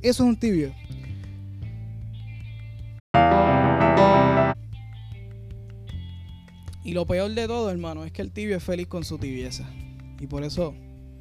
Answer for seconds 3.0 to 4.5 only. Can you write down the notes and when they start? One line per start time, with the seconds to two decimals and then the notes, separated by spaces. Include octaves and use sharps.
3.14 E2 F5
3.31 G3
3.47 C3
3.64 E2
3.80 E2 E5
3.97 G3
4.14 C3
4.37 E5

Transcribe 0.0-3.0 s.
Eso es un tibio.